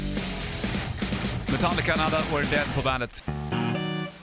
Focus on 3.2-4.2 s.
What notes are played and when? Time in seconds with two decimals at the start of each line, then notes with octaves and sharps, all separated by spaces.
3.28 D2
3.52 A#2 D#3 F#3
3.75 D5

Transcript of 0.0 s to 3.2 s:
Metallica, Now That We're Dead på bandet.